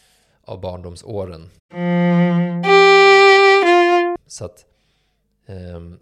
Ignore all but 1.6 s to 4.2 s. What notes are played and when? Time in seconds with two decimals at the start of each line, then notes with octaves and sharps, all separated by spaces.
1.73 F3
2.66 G4
3.65 F4